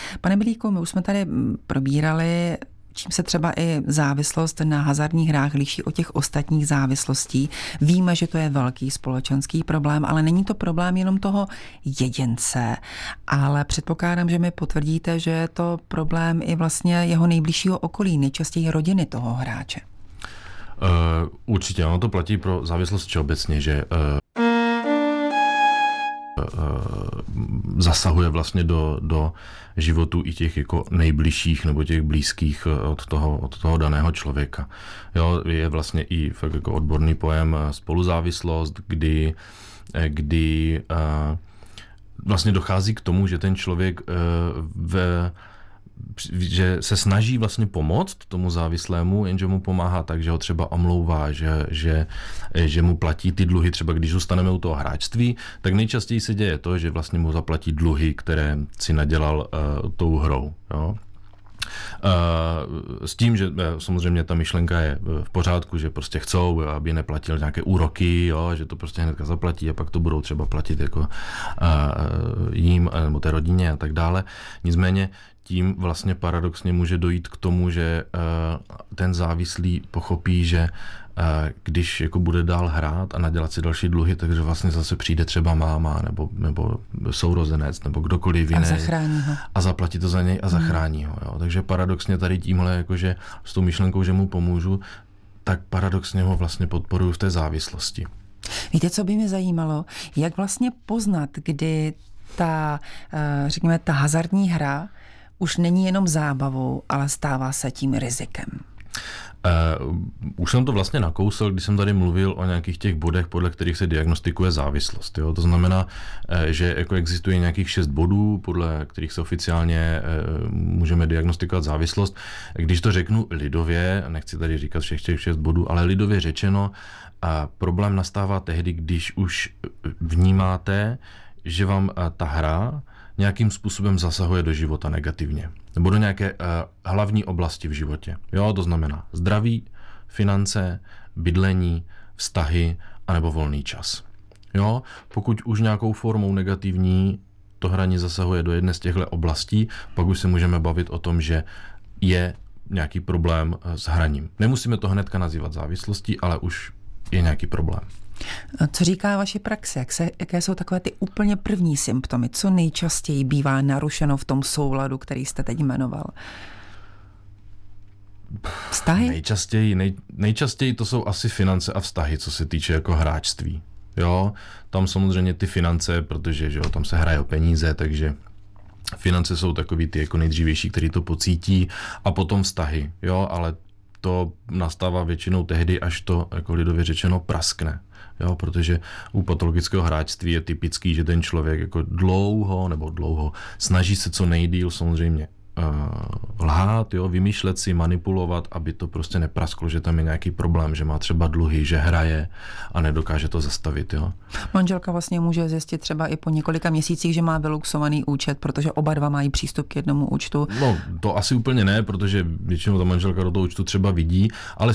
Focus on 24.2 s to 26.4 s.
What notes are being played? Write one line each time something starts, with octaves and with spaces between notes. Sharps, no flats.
A#3
D4
G#5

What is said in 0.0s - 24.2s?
Pane Bilíku, my už jsme tady probírali čím se třeba i závislost na hazardních hrách liší od těch ostatních závislostí. Víme, že to je velký společenský problém, ale není to problém jenom toho jedince, ale předpokládám, že mi potvrdíte, že je to problém i vlastně jeho nejbližšího okolí, nejčastěji rodiny toho hráče. Uh, určitě, ono to platí pro závislost všeobecně, že uh,